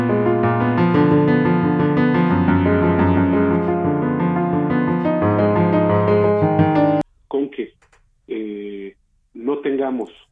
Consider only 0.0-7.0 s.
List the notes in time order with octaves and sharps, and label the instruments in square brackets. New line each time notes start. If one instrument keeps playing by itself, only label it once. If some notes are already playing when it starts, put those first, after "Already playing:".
Already playing: [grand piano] A#2 B3
G#3
F4
A#2
B3
F3
D3
D3
B3
F3
D3
D3
B3
F3
F#2
F#2
G#3
F3
F#2
F#2
G#3
F3
F4
D3
B3
F3
F4
D3
B3
F3
D#4
G#2
G#3
F3
D#4
G#2
G#3
G#3
D#3
D#3
D4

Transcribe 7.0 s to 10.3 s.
con que eh, no tengamos